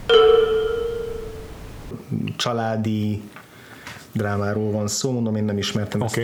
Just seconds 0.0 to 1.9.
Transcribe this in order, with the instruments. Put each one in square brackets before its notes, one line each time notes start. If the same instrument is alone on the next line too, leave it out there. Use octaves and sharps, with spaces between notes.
[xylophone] A4 A#4